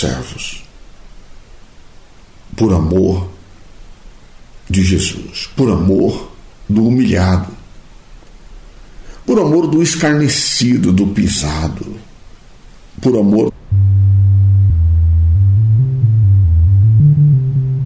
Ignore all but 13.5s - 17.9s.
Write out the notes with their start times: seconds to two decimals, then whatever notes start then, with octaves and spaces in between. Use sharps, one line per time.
13.71 G2
14.70 E2
15.35 G2
15.57 A2
15.79 C3
16.02 A2
16.23 G2
16.45 E2
16.67 G2
16.83 A2
17.00 D3
17.17 D3
17.33 C3
17.55 C3